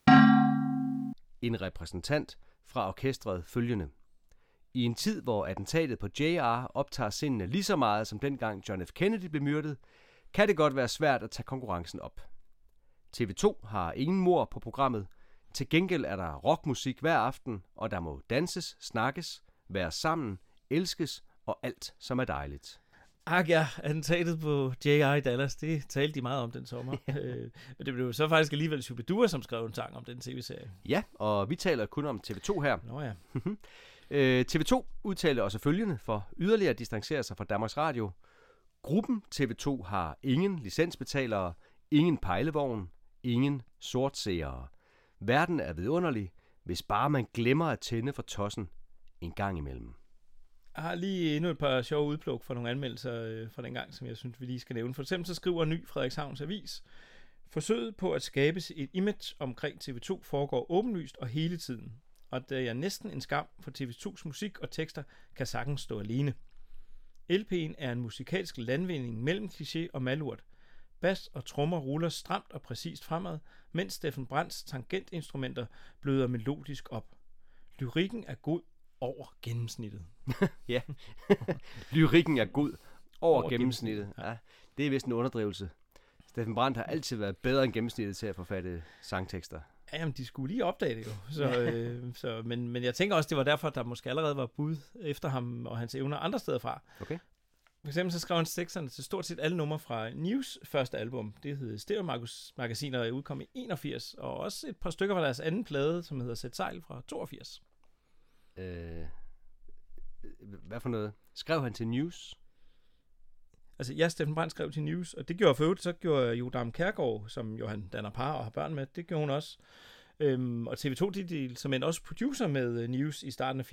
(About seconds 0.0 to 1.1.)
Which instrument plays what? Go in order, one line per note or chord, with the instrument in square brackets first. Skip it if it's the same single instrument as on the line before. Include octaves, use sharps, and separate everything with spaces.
[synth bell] D3 A3 C4 F#5